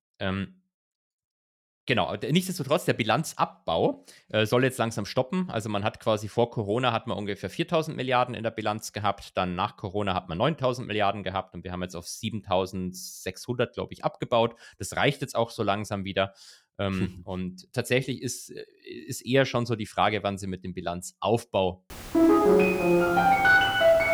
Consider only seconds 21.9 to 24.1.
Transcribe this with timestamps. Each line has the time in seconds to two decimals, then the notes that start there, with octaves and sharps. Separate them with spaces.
22.15 E4
22.29 G#4
22.45 F#3
22.60 D#7
22.80 F3
23.00 F6
23.16 G5
23.32 C#7
23.45 F#6
23.61 F#7
23.80 E5
24.00 C#7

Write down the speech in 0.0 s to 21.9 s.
Ähm, Genau, nichtsdestotrotz, der Bilanzabbau äh, soll jetzt langsam stoppen. Also man hat quasi vor Corona hat man ungefähr 4000 Milliarden in der Bilanz gehabt, dann nach Corona hat man 9000 Milliarden gehabt und wir haben jetzt auf 7600, glaube ich, abgebaut. Das reicht jetzt auch so langsam wieder. Ähm, und tatsächlich ist, ist eher schon so die Frage, wann sie mit dem Bilanzaufbau